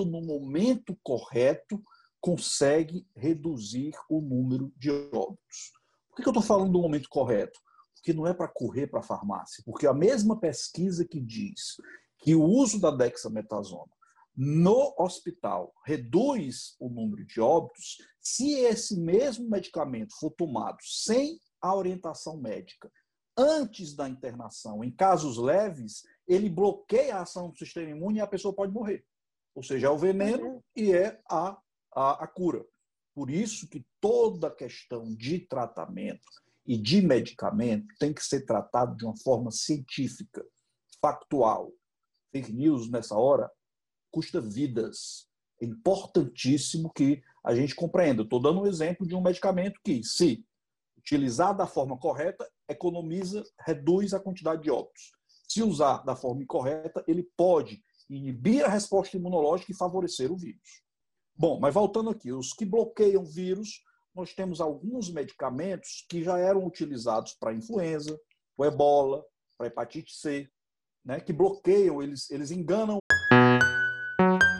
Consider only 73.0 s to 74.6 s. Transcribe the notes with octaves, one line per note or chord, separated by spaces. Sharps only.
G#6
B2
F#6
F#3
G6